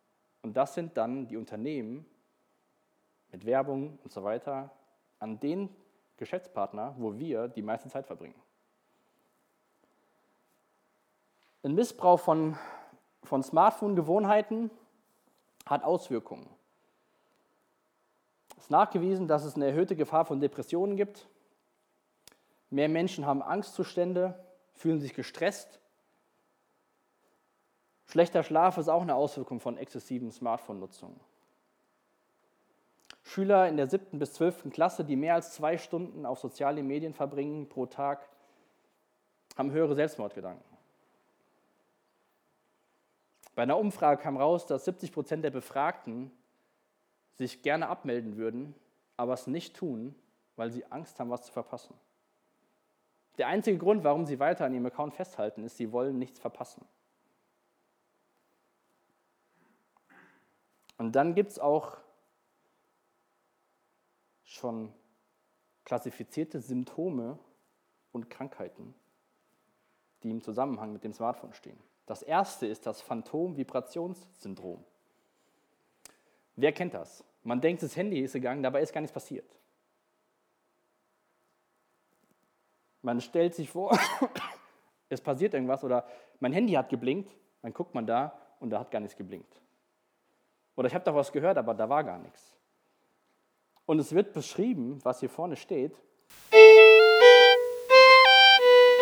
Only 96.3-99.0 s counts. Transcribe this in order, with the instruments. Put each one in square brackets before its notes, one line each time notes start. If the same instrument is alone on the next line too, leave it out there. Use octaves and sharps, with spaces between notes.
[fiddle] A4 [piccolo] E5
[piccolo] E5
F5
[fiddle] B4 [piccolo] G5
[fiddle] C5 [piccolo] C6
[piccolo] G5
[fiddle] B4